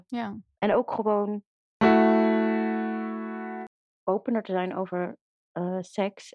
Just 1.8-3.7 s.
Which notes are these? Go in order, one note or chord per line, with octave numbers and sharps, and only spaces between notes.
A3 E4 F#4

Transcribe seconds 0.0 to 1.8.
Ja. En ook gewoon